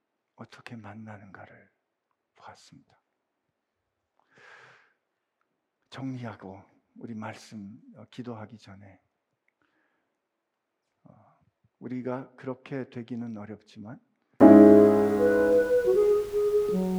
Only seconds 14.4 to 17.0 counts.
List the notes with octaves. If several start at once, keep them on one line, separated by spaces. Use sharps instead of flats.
G#2 G#3 C#4 E4 G#4
B4
F#4
G#4
G#4
G#4
F#3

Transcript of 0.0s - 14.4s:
어떻게 만나는가를 보았습니다. 정리하고 우리 말씀 어, 기도하기 전에 어, 우리가 그렇게 되기는 어렵지만